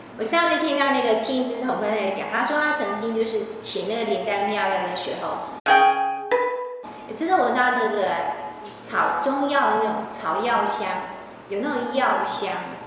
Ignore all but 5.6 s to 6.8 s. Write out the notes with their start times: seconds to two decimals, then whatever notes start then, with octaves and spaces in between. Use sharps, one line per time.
5.66 C#3 G#4 G5
6.31 B4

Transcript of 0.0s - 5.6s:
我上次听到那个金枝同分在讲，他说他曾经就是请那个灵丹妙药的时候，